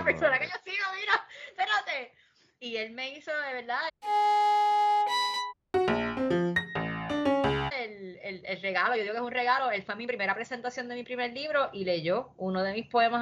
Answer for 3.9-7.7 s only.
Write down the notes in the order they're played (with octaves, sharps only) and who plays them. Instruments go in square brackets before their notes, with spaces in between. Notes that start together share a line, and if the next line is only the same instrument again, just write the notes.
[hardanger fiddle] G#4
B5
[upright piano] F#4
A#1
C4
F3
A#6
A1
D4
C#4
C#2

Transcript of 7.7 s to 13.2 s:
el, el, regalo, yo digo que es un regalo, él fue a mi primera presentación de mi primer libro y leyó uno de mis poemas